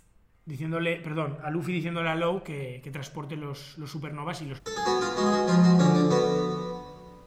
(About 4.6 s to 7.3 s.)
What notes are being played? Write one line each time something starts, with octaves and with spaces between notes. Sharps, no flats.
A4
G#4
B3 F#4
F4
G#3 F#4
G#4
F#4
F3 F4
F#4
D3 C#4
D4
B3 F#4